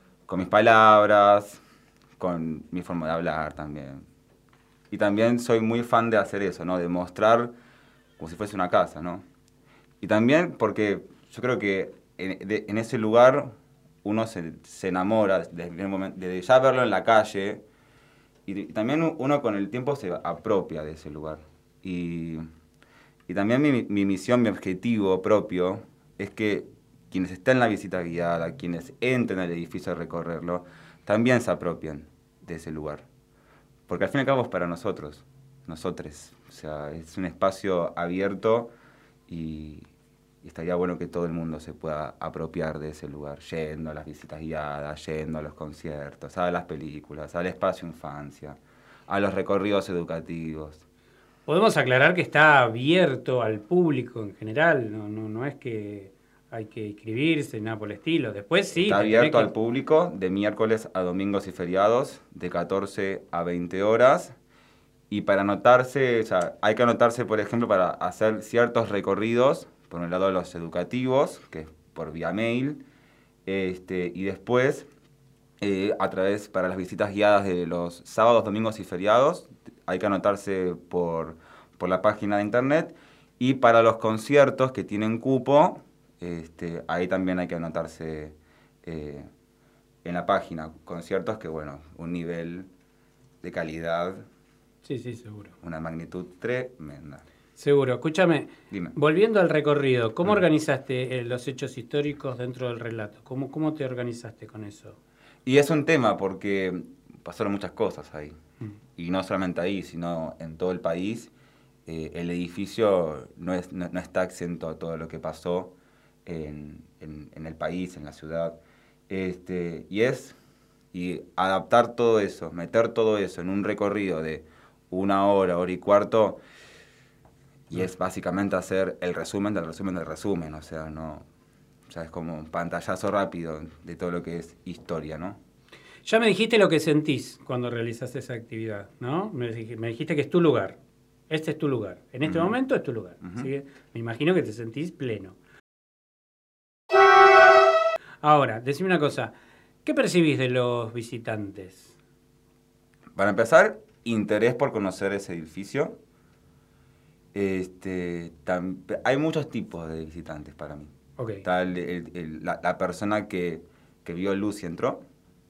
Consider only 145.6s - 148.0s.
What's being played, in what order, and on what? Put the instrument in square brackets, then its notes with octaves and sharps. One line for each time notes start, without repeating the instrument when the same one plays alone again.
[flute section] F#4 G4 [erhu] E5